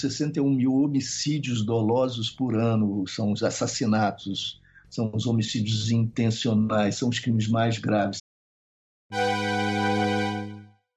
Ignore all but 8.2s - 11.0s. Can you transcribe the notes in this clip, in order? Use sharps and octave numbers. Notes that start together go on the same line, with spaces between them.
G#2 B4 F#5 G5